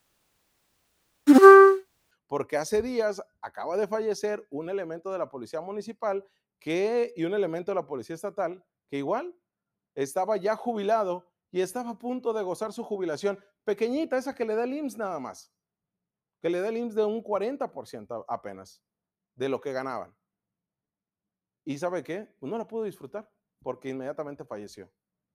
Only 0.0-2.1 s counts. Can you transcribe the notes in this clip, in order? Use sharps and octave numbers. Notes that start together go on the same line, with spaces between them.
D4
C4
G4